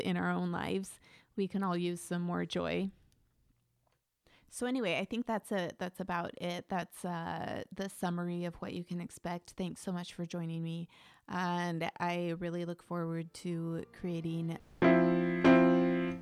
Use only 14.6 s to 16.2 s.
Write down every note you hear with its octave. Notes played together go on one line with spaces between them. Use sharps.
F3 C4 E4
F3 C4 E4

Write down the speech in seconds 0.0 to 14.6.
in our own lives we can all use some more joy. So anyway, I think that's a that's about it. That's uh, the summary of what you can expect. Thanks so much for joining me, and I really look forward to creating